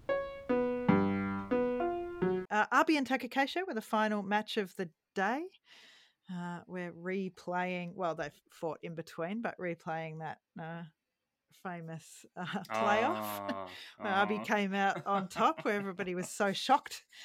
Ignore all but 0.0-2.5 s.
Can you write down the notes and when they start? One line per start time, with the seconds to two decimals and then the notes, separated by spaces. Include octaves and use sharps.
0.09 C#5
0.49 B3
0.89 G2
1.51 B3
1.80 F4
2.22 F#3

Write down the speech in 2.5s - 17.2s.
Uh, Abi and Takakeisho were the final match of the day. Uh, we're replaying, well, they've fought in between, but replaying that uh, famous uh, playoff. Ah, where Abi ah. came out on top, where everybody was so shocked